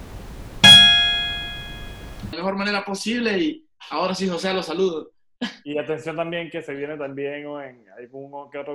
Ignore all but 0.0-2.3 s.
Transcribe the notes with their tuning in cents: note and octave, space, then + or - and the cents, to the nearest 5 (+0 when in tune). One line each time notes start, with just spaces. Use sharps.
F5 +0 G#5 +0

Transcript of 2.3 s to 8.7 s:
mejor manera posible y ahora sí, José, los saludo. Y atención también que se viene también en algún que otro